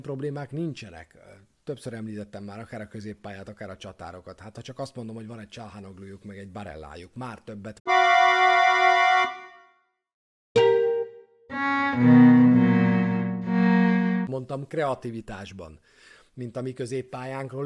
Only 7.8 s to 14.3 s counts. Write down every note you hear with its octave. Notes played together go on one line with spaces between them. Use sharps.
F#4 F5 B5 D6
G4 A#4
C#4
B2 D#3
A#2 F#3
F#3 A#3